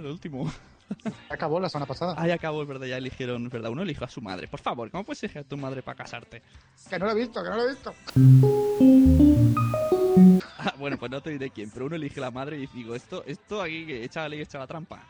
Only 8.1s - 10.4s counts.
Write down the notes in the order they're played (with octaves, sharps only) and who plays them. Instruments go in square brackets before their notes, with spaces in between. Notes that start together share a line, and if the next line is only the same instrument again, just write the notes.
[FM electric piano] C3
G#4
C4
D#2
D4
A#2
D#6
D#5
F#4
F#3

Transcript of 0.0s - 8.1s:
El último. Acabó la semana pasada. Ah, ya acabó, es verdad, ya eligieron, verdad, uno eligió a su madre. Por favor, ¿cómo puedes elegir a tu madre para casarte? Que no lo he visto, que no lo he visto.